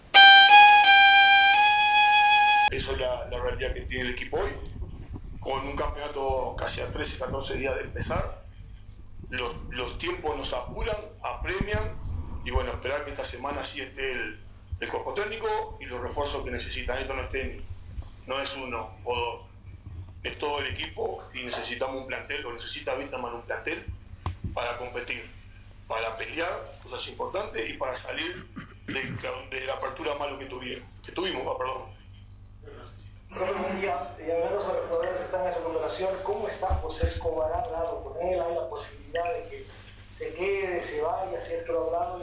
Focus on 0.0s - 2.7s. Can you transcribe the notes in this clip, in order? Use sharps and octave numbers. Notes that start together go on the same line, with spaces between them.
G5
G#5
G5
G#5